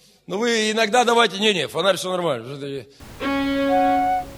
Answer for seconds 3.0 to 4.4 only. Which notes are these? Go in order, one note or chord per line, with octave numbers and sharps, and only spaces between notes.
C#4
F#5